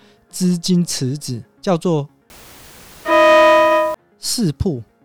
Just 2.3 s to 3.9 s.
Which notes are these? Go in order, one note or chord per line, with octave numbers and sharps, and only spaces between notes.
E4 D#5